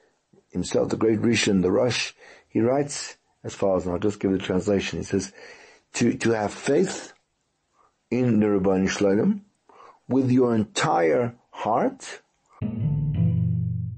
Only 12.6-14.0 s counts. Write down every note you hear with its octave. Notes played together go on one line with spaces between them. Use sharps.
G#2 F#3 G#3 A#3
A1 D3
F#2 A#2 E3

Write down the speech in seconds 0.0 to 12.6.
himself, the great Rishon, the Rosh. He writes as far as, I'll just give the translation, he says, to, to have faith in the Rabbi Shalom with your entire heart